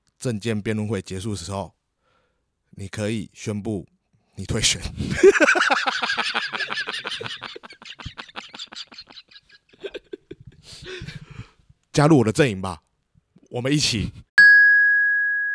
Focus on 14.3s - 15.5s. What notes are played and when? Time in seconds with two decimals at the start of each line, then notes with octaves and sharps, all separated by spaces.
14.38 G#6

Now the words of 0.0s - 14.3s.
政见辩论会结束的时候，你可以宣布你退选。加入我的阵营吧，我们一起